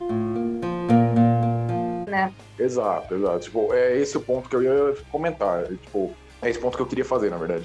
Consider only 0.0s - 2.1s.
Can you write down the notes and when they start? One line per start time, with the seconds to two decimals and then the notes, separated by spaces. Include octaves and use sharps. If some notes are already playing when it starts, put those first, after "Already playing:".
Already playing: F4
0.09 A2
0.36 A#3
0.62 F3
0.89 A#2 A#3
1.16 A#2
1.42 A#3
1.69 F3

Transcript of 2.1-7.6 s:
né? Exato, exato. Tipo, é esse o ponto que eu ia comentar. É, Tipo, é esse ponto que eu queria fazer, na verdade.